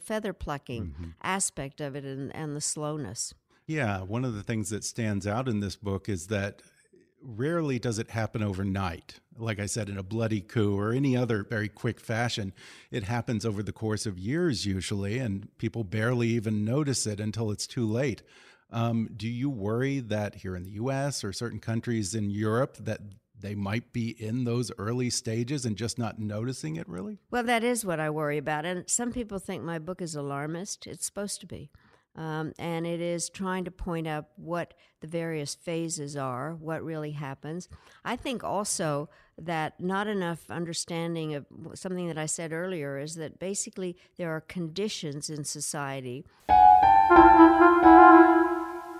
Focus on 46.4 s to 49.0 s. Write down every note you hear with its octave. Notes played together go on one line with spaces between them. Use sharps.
F#5 G#5
G5 A5
F4
E4 G5 A5
E4
F4
E4 F#5 G#5
F4
E4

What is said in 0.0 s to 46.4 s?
feather plucking aspect of it, and, and the slowness. Yeah, one of the things that stands out in this book is that rarely does it happen overnight. Like I said, in a bloody coup or any other very quick fashion, it happens over the course of years usually, and people barely even notice it until it's too late. Um, do you worry that here in the U.S. or certain countries in Europe that they might be in those early stages and just not noticing it really? Well, that is what I worry about. And some people think my book is alarmist. It's supposed to be. Um, and it is trying to point out what the various phases are, what really happens. I think also that not enough understanding of something that I said earlier is that basically there are conditions in society